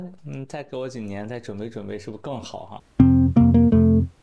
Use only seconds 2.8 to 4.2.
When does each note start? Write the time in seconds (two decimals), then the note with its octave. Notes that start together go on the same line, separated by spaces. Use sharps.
3.00 F2 C3 C4
3.36 F2 C3 A#3
3.54 A#3
3.72 F2 C3 A3